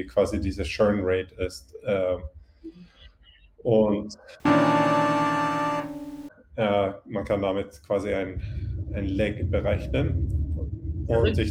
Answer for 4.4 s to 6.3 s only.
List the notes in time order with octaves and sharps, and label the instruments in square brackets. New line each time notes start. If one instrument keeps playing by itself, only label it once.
[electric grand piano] A#2 D#3 E3 [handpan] C#4 D4 [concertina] D5 A5